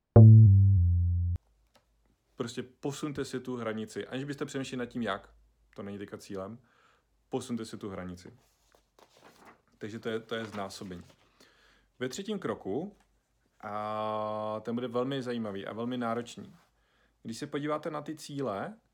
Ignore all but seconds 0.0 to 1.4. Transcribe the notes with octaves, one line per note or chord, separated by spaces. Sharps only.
A2
G2
F2